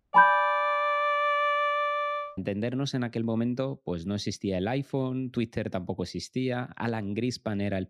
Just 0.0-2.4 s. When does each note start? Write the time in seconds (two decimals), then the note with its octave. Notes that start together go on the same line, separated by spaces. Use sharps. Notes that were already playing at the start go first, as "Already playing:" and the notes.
0.14 D5 G#5 B5 G6